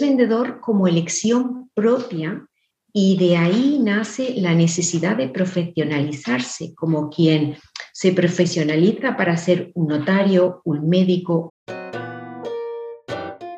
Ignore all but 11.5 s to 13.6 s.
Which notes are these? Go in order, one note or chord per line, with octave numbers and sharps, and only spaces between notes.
F#3 C4 D#5
A#2 E3 B3 B4 F#5
A#4 D5
F#2 E3 G3 G#3 D4 D#4
F4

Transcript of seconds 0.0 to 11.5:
vendedor como elección propia y de ahí nace la necesidad de profesionalizarse como quien se profesionaliza para ser un notario, un médico,